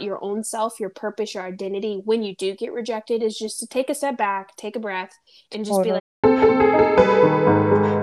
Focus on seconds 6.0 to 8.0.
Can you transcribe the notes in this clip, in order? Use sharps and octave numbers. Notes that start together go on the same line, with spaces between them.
C4 A4
A4
C4
G#4
D#4
A4
G3 B4
D#3
G#2
G#3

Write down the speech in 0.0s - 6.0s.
your own self your purpose your identity when you do get rejected is just to take a step back take a breath and just totally.